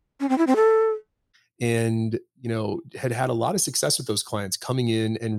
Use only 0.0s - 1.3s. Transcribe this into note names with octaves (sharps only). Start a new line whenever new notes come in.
C#4
C4
E4
C4
A4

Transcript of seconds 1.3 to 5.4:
and you know had had a lot of success with those clients coming in and